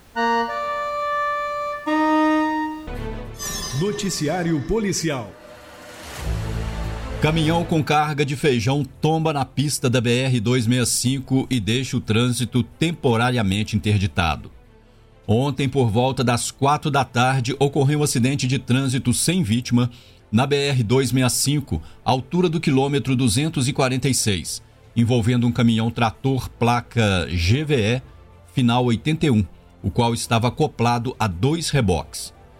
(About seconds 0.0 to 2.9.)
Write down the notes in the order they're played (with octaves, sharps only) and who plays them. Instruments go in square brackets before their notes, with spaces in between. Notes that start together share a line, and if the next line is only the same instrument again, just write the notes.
[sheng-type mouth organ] A#3 A#5 F#6
D5
[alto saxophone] D#4 [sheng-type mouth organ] A#5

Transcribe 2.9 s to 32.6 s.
Noticiário Policial Caminhão com carga de feijão tomba na pista da BR-265 e deixa o trânsito temporariamente interditado. Ontem, por volta das quatro da tarde, ocorreu um acidente de trânsito sem vítima na BR-265, altura do quilômetro 246, envolvendo um caminhão trator placa GVE final 81, o qual estava acoplado a dois reboques.